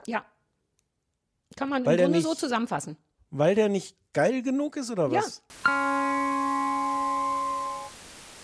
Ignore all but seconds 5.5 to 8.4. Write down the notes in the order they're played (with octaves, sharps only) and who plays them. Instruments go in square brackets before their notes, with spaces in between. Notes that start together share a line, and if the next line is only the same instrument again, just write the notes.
[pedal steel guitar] C#4 F6 [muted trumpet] C6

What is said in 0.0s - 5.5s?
Ja. Kann man Weil im Grunde nicht- so zusammenfassen. Weil der nicht geil genug ist oder Ja, was?